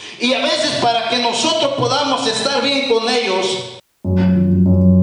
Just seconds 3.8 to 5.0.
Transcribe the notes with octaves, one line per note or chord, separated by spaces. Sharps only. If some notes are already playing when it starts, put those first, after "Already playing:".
F#2
F#2
F3
F#2
F#2